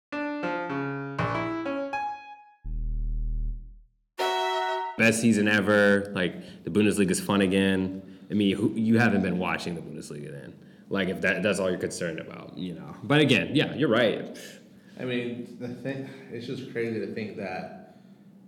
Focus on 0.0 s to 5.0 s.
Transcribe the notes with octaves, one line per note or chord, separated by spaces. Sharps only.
D4
F3
C#3
A#1
E4
C#4
G#5
D#1
F#4 E5 A#5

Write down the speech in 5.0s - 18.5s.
best season ever, like the Bundesliga is fun again. I mean, who, you haven't been watching the Bundesliga then. Like if that, that's all you're concerned about, you know. But again, yeah, you're right. I mean, the thing, it's just crazy to think that